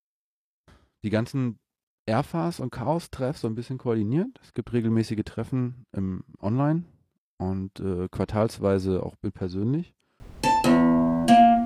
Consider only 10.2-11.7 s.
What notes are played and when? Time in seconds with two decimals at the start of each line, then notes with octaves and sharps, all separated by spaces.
10.43 A5
10.64 E2
11.28 A#3